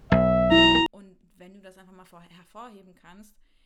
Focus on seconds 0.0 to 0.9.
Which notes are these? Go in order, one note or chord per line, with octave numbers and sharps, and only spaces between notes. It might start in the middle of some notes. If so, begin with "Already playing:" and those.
B1 E5
E4 A#5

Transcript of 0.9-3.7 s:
Und wenn du das einfach mal vor, hervorheben kannst,